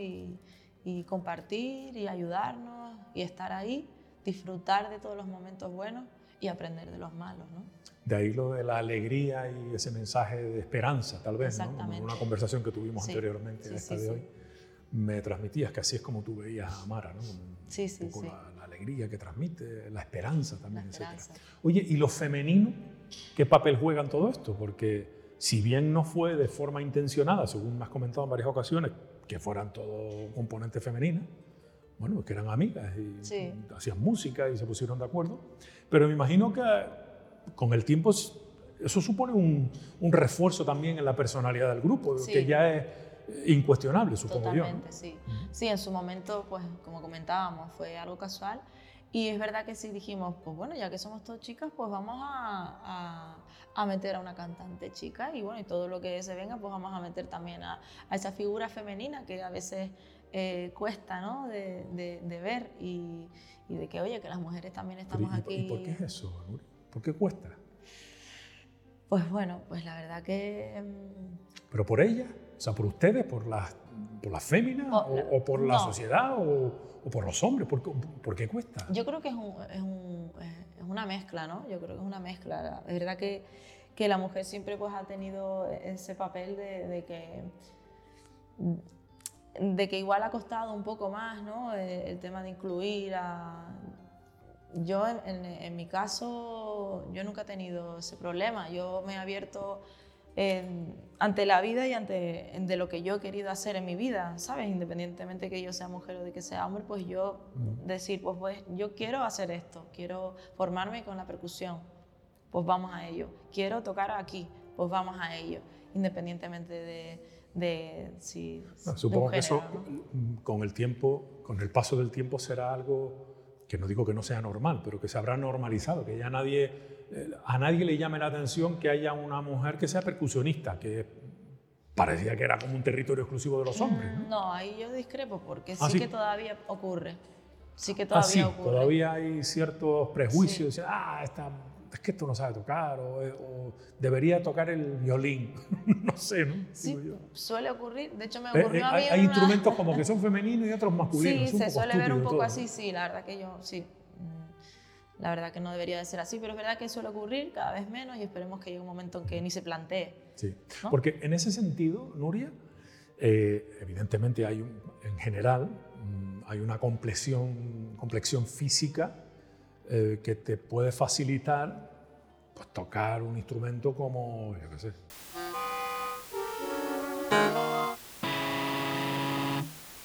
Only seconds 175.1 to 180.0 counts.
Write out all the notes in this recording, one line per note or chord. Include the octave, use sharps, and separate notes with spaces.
F3 F#5
B4 G5 C6 D#6
G4 A4 A#4
C#4 D4 F#4
D#3 G#3 A3 F4 G#4
A#3 F#4 F5 G#5 C6 D#6
C#3 E4